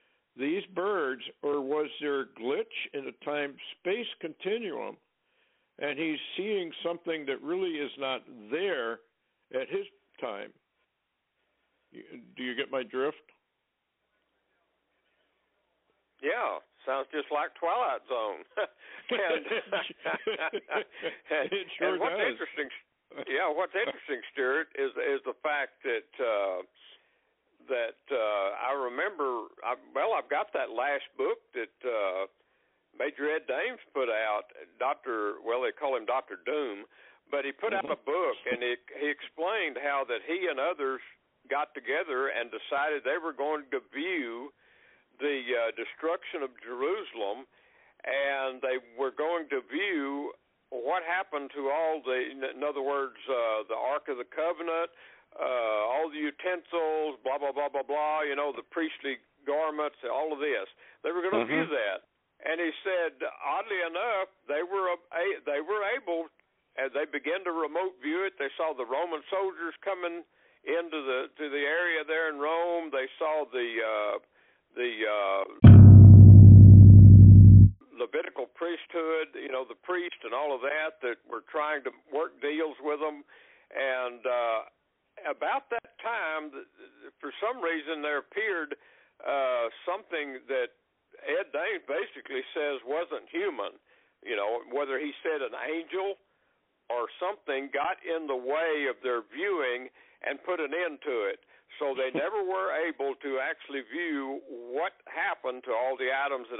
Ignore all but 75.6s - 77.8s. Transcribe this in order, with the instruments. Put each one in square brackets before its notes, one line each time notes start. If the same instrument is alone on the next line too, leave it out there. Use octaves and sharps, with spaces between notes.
[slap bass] A1 G2 C3 A#3